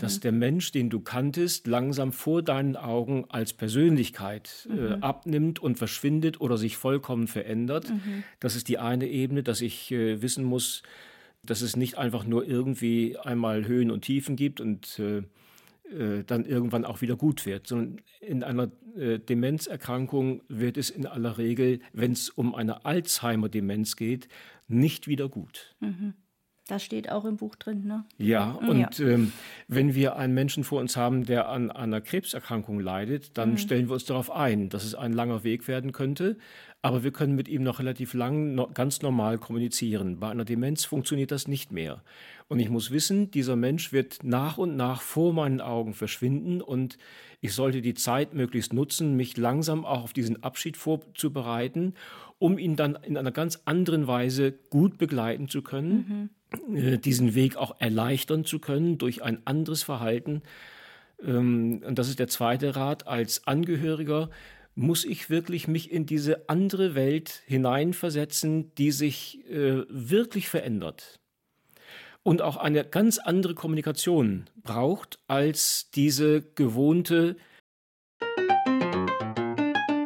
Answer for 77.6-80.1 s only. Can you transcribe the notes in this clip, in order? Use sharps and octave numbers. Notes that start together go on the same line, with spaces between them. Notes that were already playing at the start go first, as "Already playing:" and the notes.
A#4
F#4
G5
C4
F3
F#2
C5
A2
A#2
D4
G#5
D4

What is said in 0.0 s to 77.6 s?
dass der Mensch, den du kanntest, langsam vor deinen Augen als Persönlichkeit äh, mhm. abnimmt und verschwindet oder sich vollkommen verändert. Mhm. Das ist die eine Ebene, dass ich äh, wissen muss, dass es nicht einfach nur irgendwie einmal Höhen und Tiefen gibt und äh, äh dann irgendwann auch wieder gut wird, sondern in einer äh, Demenzerkrankung wird es in aller Regel, wenn es um eine Alzheimer-Demenz geht, nicht wieder gut. Mhm. Das steht auch im Buch drin, ne? Ja, und ja. Ähm, wenn wir einen Menschen vor uns haben, der an, einer Krebserkrankung leidet, dann mhm. stellen wir uns darauf ein, dass es ein langer Weg werden könnte. Aber wir können mit ihm noch relativ lang no, ganz normal kommunizieren. Bei einer Demenz funktioniert das nicht mehr. Und ich muss wissen, dieser Mensch wird nach und nach vor meinen Augen verschwinden und ich sollte die Zeit möglichst nutzen, mich langsam auch auf diesen Abschied vorzubereiten, um ihn dann in einer ganz anderen Weise gut begleiten zu können. Mhm äh, diesen Weg auch erleichtern zu können durch ein anderes Verhalten. Ähm, und das ist der zweite Rat. Als Angehöriger muss ich wirklich mich in diese andere Welt hineinversetzen, die sich äh, wirklich verändert und auch eine ganz andere Kommunikation braucht als diese gewohnte